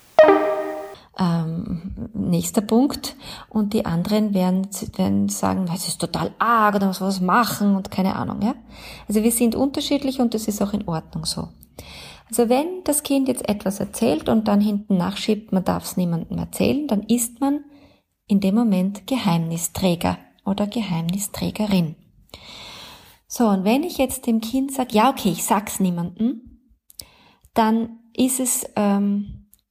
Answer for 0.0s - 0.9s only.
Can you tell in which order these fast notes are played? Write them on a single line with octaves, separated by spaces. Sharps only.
D#5 D#4 G4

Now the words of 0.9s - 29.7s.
ähm, nächster Punkt. Und die anderen werden, werden sagen, es ist total arg, da muss man was machen und keine Ahnung, ja. Also wir sind unterschiedlich und das ist auch in Ordnung so. Also wenn das Kind jetzt etwas erzählt und dann hinten nachschiebt, man darf es niemandem erzählen, dann ist man in dem Moment Geheimnisträger oder Geheimnisträgerin. So, und wenn ich jetzt dem Kind sage, ja, okay, ich sag's niemandem, dann ist es ähm,